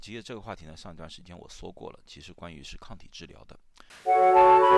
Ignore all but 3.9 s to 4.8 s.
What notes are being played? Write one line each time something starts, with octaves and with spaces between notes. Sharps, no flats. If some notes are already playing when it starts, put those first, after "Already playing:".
F#4 A4 C#5 F#5
A5
B5